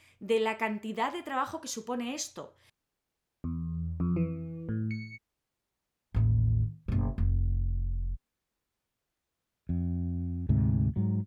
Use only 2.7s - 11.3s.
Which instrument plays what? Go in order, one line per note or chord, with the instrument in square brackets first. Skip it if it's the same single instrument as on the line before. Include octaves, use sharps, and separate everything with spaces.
[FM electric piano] E2
F2
E3
A2
C#7
[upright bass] A1 D#2
F#1 B2
F1
[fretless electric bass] F2
D2 G#2 C3
G#2 F#3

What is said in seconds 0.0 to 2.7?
de la cantidad de trabajo que supone esto.